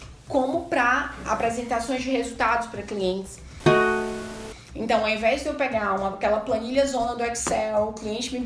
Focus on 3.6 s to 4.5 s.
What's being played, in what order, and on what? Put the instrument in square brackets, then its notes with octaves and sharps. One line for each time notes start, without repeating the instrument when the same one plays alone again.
[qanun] A3 F#4 D#5 G#5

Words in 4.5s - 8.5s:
Então, ao invés de eu pegar uma, aquela planilha zona do Excel, o cliente me